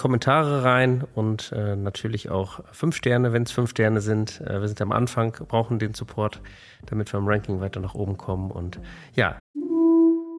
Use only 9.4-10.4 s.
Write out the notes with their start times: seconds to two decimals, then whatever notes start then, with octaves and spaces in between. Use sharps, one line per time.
9.55 D4
9.61 F4
9.67 E4